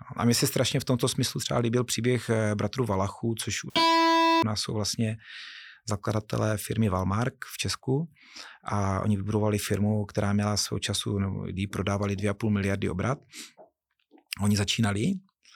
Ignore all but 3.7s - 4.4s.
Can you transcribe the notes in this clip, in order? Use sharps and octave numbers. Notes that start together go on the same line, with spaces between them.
E4